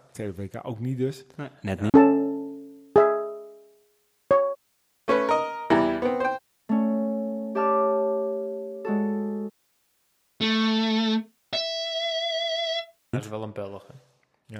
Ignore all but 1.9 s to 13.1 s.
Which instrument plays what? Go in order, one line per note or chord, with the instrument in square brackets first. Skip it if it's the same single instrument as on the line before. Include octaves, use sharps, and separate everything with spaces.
[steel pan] C#4 A4 A5
G#4 E5
C#5
[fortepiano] A3 C#4 B4
A#4 D#5
E2 E3 G3 E4 G#5 A#5
B3 C4
C5 G5
[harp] A3 C#4
G4 C#5 E5 A5 D6 F6
G#3 F#4 A4
[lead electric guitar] A3
E5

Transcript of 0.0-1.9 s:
Tweede op het WK ook niet dus. Nee, net ja, niet.